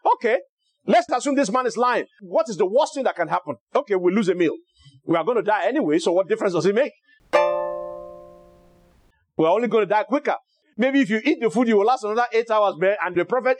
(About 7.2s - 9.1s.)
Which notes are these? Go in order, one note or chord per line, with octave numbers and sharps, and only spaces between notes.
F3 D5 A5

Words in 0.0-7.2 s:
Okay, let's assume this man is lying. What is the worst thing that can happen? Okay, we lose a meal. We are going to die anyway, so what difference does it make?